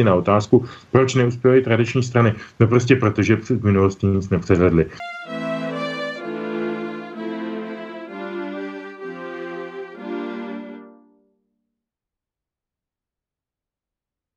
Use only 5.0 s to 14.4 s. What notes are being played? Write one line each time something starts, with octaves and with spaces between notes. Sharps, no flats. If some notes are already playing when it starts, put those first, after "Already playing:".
Already playing: F5
E3 A3 C4 E5
D5
E3 A3 D4 F4
F3 A3 C4 E4
E4
G3 D4 F4
G4
F3 C4 G4
G3 A#3 D4 F4